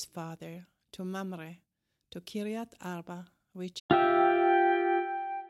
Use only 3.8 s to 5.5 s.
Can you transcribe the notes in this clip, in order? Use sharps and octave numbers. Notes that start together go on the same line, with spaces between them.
F4 G4 E5 G5